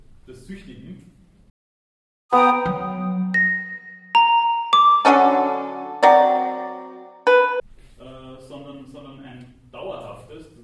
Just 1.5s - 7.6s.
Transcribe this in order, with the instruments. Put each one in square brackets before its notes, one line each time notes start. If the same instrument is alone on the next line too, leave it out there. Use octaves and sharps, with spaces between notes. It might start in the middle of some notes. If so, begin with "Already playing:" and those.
[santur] B3 [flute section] G5 A#5 D#6
[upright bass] F#3
[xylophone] A#6
A#5
D6
[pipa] D3 F#3 C#4 A4
F#3 C4 D5
B4